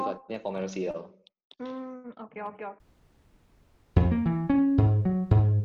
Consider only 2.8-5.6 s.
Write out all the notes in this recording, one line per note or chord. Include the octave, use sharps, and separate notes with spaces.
F2
A#3
E3
C#4
G#2
F#3
G#2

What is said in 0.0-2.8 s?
sifatnya komersial. Hmm, oke, okay, oke, okay, oke.